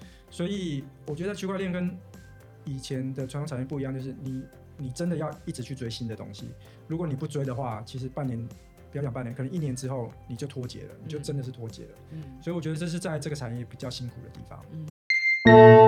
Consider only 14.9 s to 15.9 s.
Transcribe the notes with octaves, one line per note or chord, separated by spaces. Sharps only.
C7
A#2 A3 A#6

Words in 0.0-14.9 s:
所以我觉得区块链跟以前的传统产业不一样，就是你你真的要一直去追新的东西，如果你不追的话，其实半年不要讲半年，可能一年之后你就脱节了，你就真的是脱节了。嗯。所以我觉得这是在这个产业比较辛苦的地方，嗯。